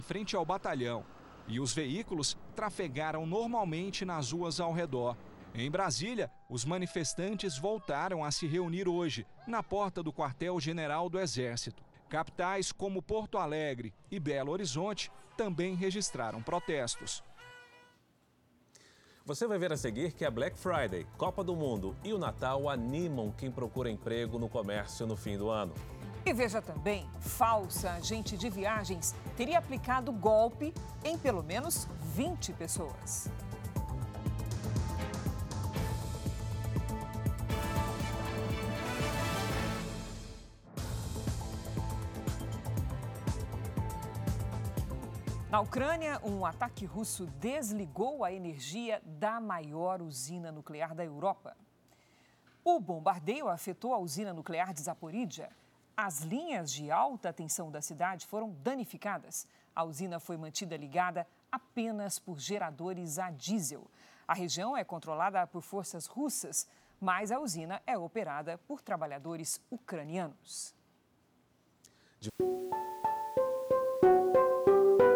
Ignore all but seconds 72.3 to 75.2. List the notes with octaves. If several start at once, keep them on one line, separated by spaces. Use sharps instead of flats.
F#4
A5
A5
C5
C5
F#4
C5
G4
B4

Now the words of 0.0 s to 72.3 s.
frente ao batalhão. E os veículos trafegaram normalmente nas ruas ao redor. Em Brasília, os manifestantes voltaram a se reunir hoje, na porta do quartel-general do Exército. Capitais como Porto Alegre e Belo Horizonte também registraram protestos. Você vai ver a seguir que a Black Friday, Copa do Mundo e o Natal animam quem procura emprego no comércio no fim do ano. E veja também, falsa agente de viagens teria aplicado golpe em pelo menos 20 pessoas. Na Ucrânia, um ataque russo desligou a energia da maior usina nuclear da Europa. O bombardeio afetou a usina nuclear de Zaporizhia. As linhas de alta tensão da cidade foram danificadas. A usina foi mantida ligada apenas por geradores a diesel. A região é controlada por forças russas, mas a usina é operada por trabalhadores ucranianos. De